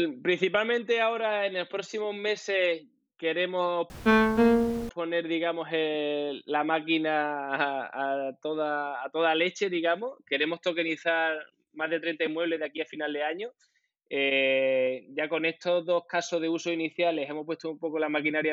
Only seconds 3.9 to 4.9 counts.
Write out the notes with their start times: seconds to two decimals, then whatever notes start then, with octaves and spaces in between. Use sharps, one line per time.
4.06 A3
4.37 A#3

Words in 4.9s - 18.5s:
poner, digamos, la máquina a, toda, a toda leche, digamos. Queremos tokenizar más de 30 inmuebles de aquí a final de año. Eh, ya con estos dos casos de uso iniciales hemos puesto un poco la maquinaria